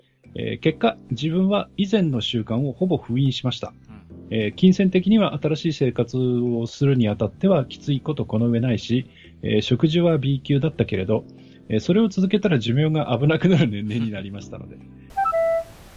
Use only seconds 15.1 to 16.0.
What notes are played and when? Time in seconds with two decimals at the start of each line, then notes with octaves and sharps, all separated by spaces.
15.17 G5
15.25 E6
15.33 E5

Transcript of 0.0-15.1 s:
えー結果、自分は以前の習慣をほぼ封印しました。えー金銭的には新しい生活をするにあたってはきついことこの上ないし、えー食事は B 級だったけれど、えーそれを続けたら寿命が危なくなる年齢になりましたので、